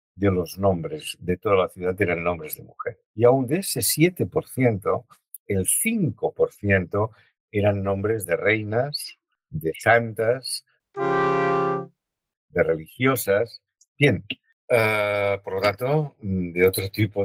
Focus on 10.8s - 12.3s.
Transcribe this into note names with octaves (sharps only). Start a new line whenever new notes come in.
C#3 F3 F4 G4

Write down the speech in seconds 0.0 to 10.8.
de los nombres de toda la ciudad eran nombres de mujer. Y aún de ese 7%, el 5% eran nombres de reinas, de santas,